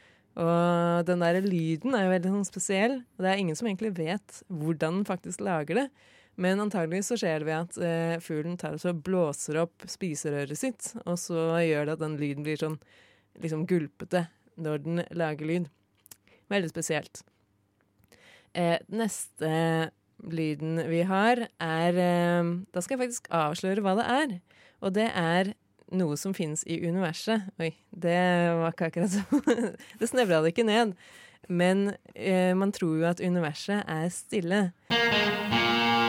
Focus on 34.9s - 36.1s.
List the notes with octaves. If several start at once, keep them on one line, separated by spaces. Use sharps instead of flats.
A#3
G#3
A#2